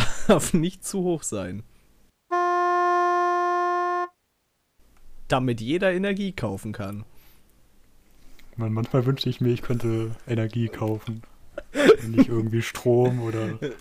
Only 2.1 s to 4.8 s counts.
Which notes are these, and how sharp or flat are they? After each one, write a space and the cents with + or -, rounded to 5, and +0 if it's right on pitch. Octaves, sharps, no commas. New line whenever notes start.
F4 +20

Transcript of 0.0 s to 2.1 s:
darf nicht zu hoch sein,